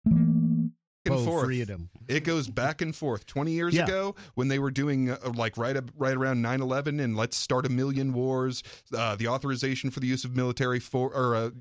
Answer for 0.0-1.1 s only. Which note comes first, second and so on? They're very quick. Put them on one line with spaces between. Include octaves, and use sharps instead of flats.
A3 E3 A#3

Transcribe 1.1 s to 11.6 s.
and forth. freedom. It goes back and forth. Twenty years Yeah. ago, when they were doing uh, like right up, right around 9-11 and let's start a million wars, uh, the authorization for the use of military for or